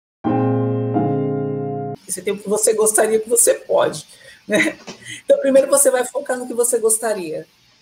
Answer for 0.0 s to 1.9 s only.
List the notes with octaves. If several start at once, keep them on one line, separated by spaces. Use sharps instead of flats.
A#2 G#3 C4 G5
D3 G#3 C4 F5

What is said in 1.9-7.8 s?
Você tem o que você gostaria, que você pode. Né? Então, primeiro você vai focar no que você gostaria.